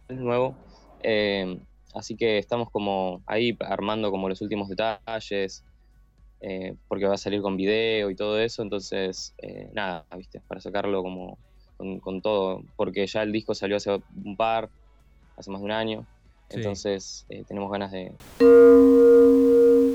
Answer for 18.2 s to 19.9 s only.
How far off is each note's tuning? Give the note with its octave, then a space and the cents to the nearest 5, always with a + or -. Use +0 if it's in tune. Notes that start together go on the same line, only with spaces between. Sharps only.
C4 +40 A#4 +20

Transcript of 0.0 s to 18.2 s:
nuevo. eh, así que estamos como ahí armando como los últimos detalles. eh, porque va a salir con video y todo eso. Entonces, eh, nada, viste, para sacarlo como con, con todo. Porque ya el disco salió hace un par, hace más de un año. Sí. Entonces, eh, tenemos ganas de,